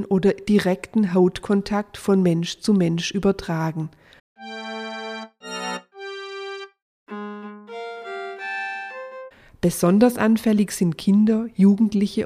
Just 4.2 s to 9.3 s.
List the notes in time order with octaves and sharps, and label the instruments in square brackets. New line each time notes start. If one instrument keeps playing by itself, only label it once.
[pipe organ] A3 G5
F#3 B3 A4 D#5 F6 A#6
G4 G5
[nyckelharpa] G#3
A#4 F5
G4 F5
G5 A5
C5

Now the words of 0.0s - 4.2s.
oder direkten Hautkontakt von Mensch zu Mensch übertragen.